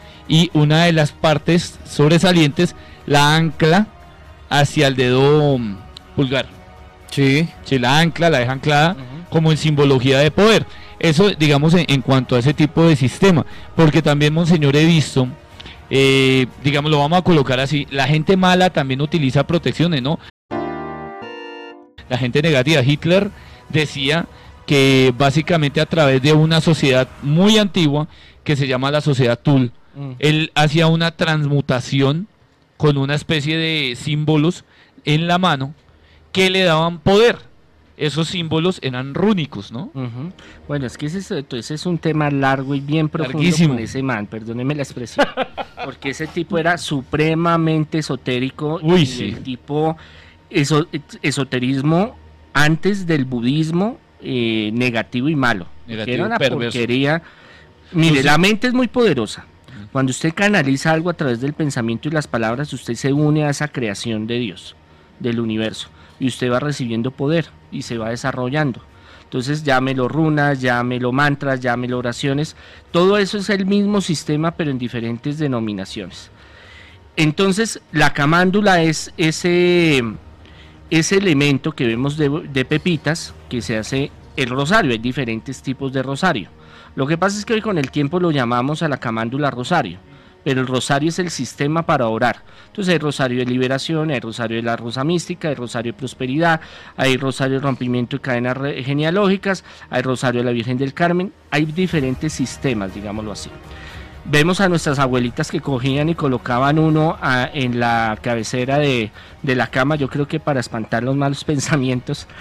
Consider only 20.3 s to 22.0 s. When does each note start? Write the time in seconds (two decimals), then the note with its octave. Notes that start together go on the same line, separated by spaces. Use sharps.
20.51 D#2 D4 E4 F4 G4
21.21 B3 A#4 A5 F6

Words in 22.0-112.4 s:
La gente negativa. Hitler decía que básicamente a través de una sociedad muy antigua que se llama la sociedad Tul, Mm. él hacía una transmutación con una especie de símbolos en la mano que le daban poder. Esos símbolos eran rúnicos, ¿no? Bueno, es que ese es, entonces es un tema largo y bien profundo Larguísimo. con ese man, perdóneme la expresión, porque ese tipo era supremamente esotérico Uy, y sí. el tipo eso, esoterismo antes del budismo eh, negativo y malo, que era una perverso. porquería. Mire, Entonces- la mente es muy poderosa. Cuando usted canaliza algo a través del pensamiento y las palabras, usted se une a esa creación de Dios, del universo, y usted va recibiendo poder y se va desarrollando. Entonces llámelo runas, llámelo mantras, llámelo oraciones, todo eso es el mismo sistema pero en diferentes denominaciones. Entonces la camándula es ese, ese elemento que vemos de, de pepitas que se hace el rosario, hay diferentes tipos de rosario. Lo que pasa es que hoy con el tiempo lo llamamos a la camándula rosario, pero el rosario es el sistema para orar. Entonces hay rosario de liberación, hay rosario de la rosa mística, hay rosario de prosperidad, hay rosario de rompimiento de cadenas genealógicas, hay rosario de la Virgen del Carmen, hay diferentes sistemas, digámoslo así. Vemos a nuestras abuelitas que cogían y colocaban uno a- en la cabecera de, de la cama, yo creo que para espantar los malos pensamientos.